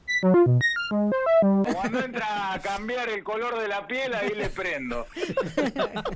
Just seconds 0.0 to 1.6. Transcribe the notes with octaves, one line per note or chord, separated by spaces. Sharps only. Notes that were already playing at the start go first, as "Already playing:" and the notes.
B6
F#3
F4
B2
A#6
F6
G#3
C5
E5
G3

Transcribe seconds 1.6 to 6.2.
Cuando entra a cambiar el color de la piel, ahí le prendo.